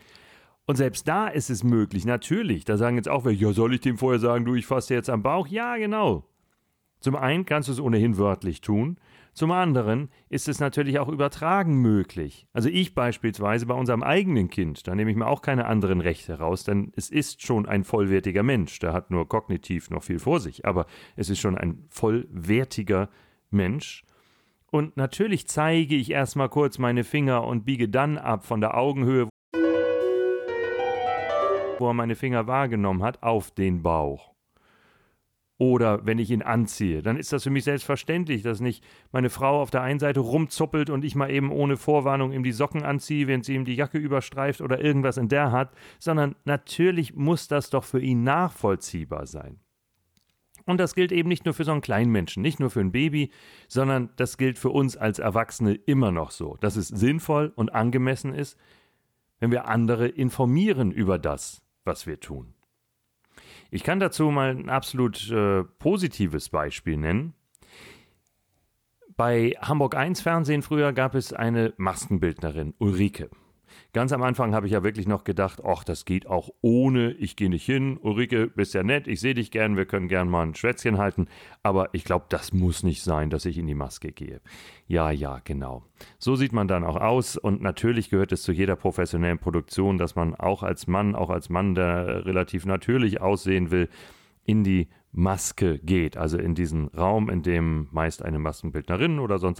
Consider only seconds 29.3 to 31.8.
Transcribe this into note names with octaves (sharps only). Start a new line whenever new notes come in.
E4 B4
C#5
B4
F#4
A#4
B4
G5
F#5
E5
E5
D5
G4 C#5
C#5